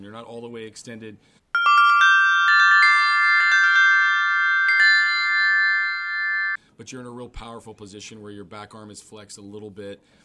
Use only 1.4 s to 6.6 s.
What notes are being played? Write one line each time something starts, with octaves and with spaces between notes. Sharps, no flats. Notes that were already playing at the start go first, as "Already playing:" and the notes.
F6
D6
F6
F6
G6
A6
G6
A6
C7
A6
G6
F6
G6
C7
A6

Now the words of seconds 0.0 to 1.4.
You're not all the way extended,